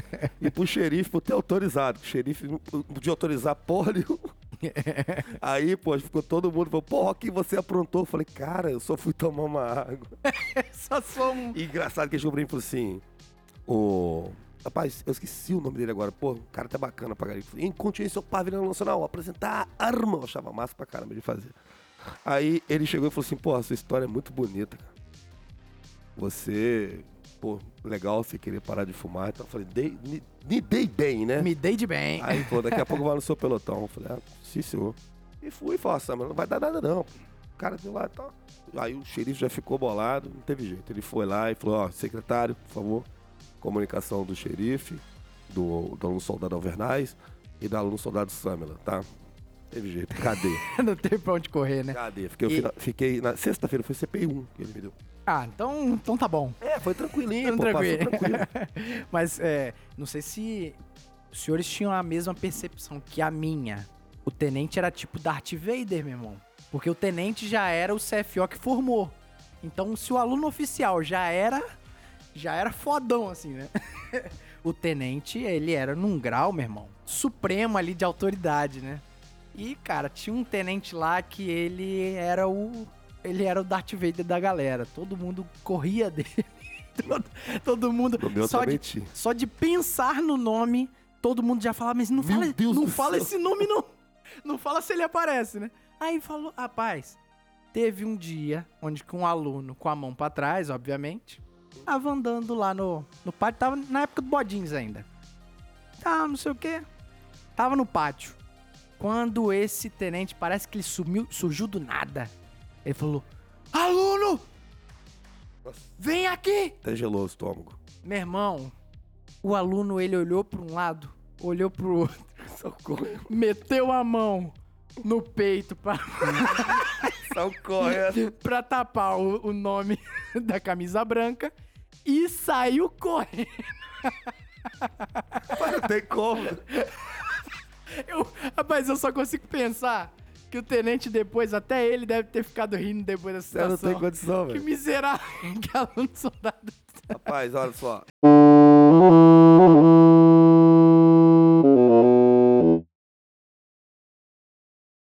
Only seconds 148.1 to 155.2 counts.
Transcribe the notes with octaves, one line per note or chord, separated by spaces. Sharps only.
D3
E3
F#3
E3
F#3
E3
D3
E3
C#3
B2
A#2
B2
E2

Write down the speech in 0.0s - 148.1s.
E pro xerife por ter autorizado. O xerife não podia autorizar porra nenhuma. Aí, pô, ficou todo mundo falou, porra, o que você aprontou? Eu falei, cara, eu só fui tomar uma água. Só sou um. E engraçado que ele chegou pra mim e falou assim: Ô. Rapaz, eu esqueci o nome dele agora. Pô, o cara tá bacana pra falou, Em continência pavilhão nacional, apresentar a arma. Eu achava massa pra caramba de fazer. Aí ele chegou e falou assim: Pô, a sua história é muito bonita, cara. Você pô, legal você querer parar de fumar. Então eu falei, dei, me, me dei bem, né? Me dei de bem. Aí, pô, daqui a pouco vai no seu pelotão. Eu falei, ah, sim, senhor. E fui e falei, assim, mas não vai dar nada não. O cara deu lá e tal. Aí o xerife já ficou bolado, não teve jeito. Ele foi lá e falou, ó, secretário, por favor, comunicação do xerife, do, do aluno soldado Alvernaz e do aluno soldado Samela, tá? Teve jeito, cadê? não tem pra onde correr, né? Cadê? Fiquei, E- fiquei na sexta-feira, foi CPI 1 que ele me deu. Ah, então, então tá bom. É, foi tranquilinho, pô, Tranquilo. passou tranquilo. Mas é, não sei se os senhores tinham a mesma percepção que a minha. O tenente era tipo Darth Vader, meu irmão. Porque o tenente já era o CFO que formou. Então, se o aluno oficial já era já era fodão assim, né? o tenente, ele era num grau, meu irmão, supremo ali de autoridade, né? E, cara, tinha um tenente lá que ele era o ele era o Darth Vader da galera. Todo mundo corria dele. todo, todo mundo só de, tinha. só de pensar no nome, todo mundo já falava, mas não Meu fala, Deus não fala céu. esse nome não. Não fala se ele aparece, né? Aí falou, rapaz, teve um dia onde que um aluno com a mão pra trás, obviamente, tava andando lá no, no pátio, tava na época do Bodins ainda. Tá, não sei o quê. Tava no pátio. Quando esse tenente parece que ele sumiu, surgiu do nada. Ele falou: "Aluno, Nossa, vem aqui!" até gelou o estômago. Meu irmão, o aluno ele olhou para um lado, olhou pro outro, Socorro. meteu a mão no peito pra, Socorro. pra tapar o, o nome da camisa branca e saiu correndo. Não tem como. Eu, rapaz, eu só consigo pensar que o tenente depois, até ele deve ter ficado rindo depois dessa Eu não situação. tenho condição, Que velho. miserável, que aluno soldado. Rapaz, olha só.